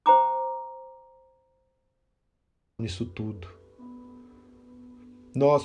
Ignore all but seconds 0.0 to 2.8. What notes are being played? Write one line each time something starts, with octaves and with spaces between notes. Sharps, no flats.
C5 G5 A#5 D6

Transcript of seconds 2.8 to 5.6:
nisso tudo. Nós